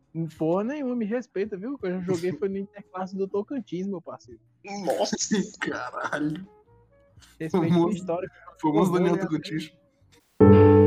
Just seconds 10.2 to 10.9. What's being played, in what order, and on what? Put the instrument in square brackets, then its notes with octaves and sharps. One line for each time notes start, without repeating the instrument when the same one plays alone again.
[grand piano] G2 A4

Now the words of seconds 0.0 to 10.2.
Porra nenhuma, me respeita, viu? Eu já joguei foi no Interclasse do Tocantins, meu parceiro. Nossa! Caralho. Respeita a história. Famoso Daniel Tocantins.